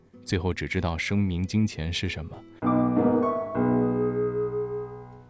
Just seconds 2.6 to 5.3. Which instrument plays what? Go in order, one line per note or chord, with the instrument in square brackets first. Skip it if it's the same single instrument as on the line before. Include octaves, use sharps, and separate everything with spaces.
[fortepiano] B1 D#4 D6
[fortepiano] G#2 A#3 B3 [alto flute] D#4
[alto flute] E5 [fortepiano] C#6
[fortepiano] B1 [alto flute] G#4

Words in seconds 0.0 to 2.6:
最后只知道声名金钱是什么，